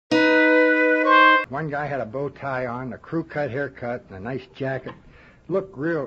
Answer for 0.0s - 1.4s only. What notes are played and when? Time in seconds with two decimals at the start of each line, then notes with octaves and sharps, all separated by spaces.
0.11 D#4 B4
1.05 C5 C#6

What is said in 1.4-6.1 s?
One guy had a bow tie on, a crew cut haircut, and a nice jacket. Looked real.